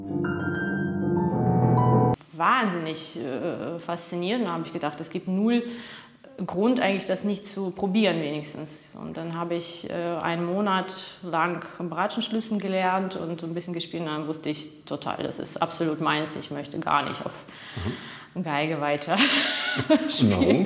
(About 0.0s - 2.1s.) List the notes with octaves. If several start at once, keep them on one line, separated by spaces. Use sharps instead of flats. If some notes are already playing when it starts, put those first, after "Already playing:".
Already playing: G2
D3 F3
G2 F6
D3 F3 G6
G2 G6
D3 F3
G2
D3 F3
E2 A5
B2 A3 C4
E2
B2 A3 C4
E2 B5
B2 A3 C4